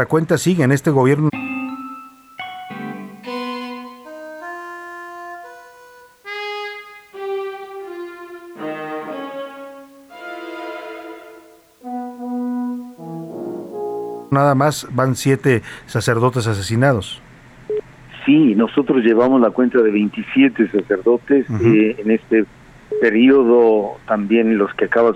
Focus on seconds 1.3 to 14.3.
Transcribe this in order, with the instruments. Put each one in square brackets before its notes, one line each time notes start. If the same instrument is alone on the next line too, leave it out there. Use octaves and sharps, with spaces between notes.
[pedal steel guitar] C4 C#4 A5 D#6
E6
F#5 C#6
D3 G3 A3 B3 G4
[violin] B3 C6
[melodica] D#4
F4
B4
[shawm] G#4
[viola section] G4
F4
D#3
C#4
E4 F4 A4 B4 D#5 F5
[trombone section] B3
B3
E3 A#3
A#1 B2 D#3 F#3 G#3 F4
A#1 A#3 F4 G#4